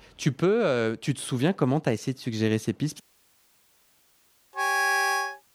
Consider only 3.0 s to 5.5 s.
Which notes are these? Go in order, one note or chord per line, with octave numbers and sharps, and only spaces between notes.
G4 C#5 G#5